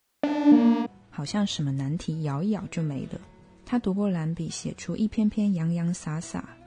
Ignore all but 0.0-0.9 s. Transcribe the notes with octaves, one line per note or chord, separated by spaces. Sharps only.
D4
A#3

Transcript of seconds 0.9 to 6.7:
好像什么难题咬一咬就没了。他读过蓝笔写出一篇篇洋洋洒洒、